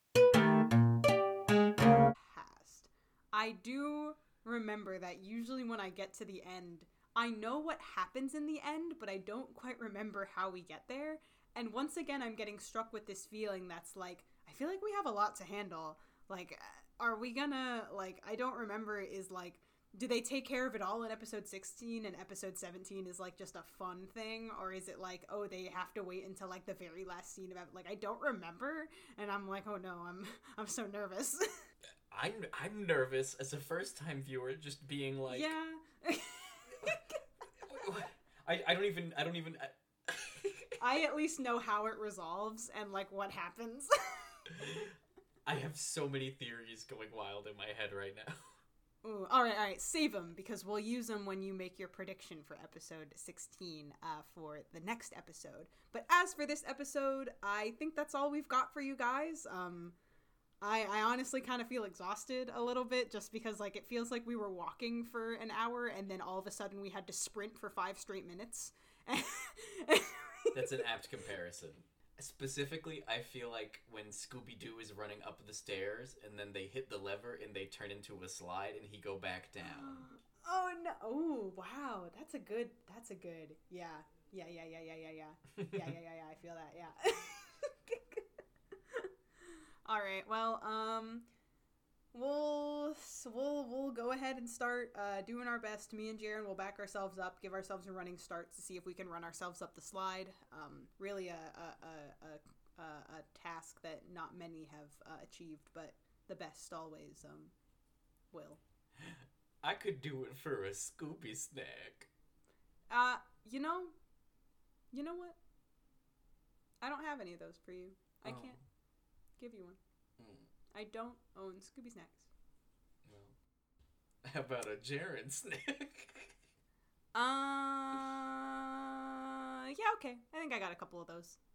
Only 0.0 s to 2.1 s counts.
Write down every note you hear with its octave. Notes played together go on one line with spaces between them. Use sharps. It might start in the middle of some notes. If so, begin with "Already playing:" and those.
B4
D#3 A3 G4
A#2
G4 D5
G#3
D2 C#3 A#3